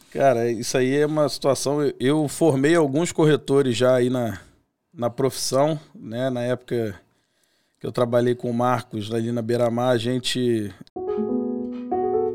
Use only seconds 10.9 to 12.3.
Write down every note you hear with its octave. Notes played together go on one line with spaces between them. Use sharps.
F#4
G#4
A3
B3
F#4
G#4
A4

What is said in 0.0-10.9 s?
Cara, isso aí é uma situação. Eu formei alguns corretores já aí na, na profissão, né? Na época que eu trabalhei com o Marcos ali na Beira-Mar, a gente